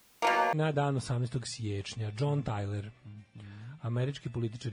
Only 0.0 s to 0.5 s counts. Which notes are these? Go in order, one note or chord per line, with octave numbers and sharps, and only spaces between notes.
B2 F#3 A#3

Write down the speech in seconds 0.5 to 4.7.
na dan 18. siječnja. John Tyler, američki političar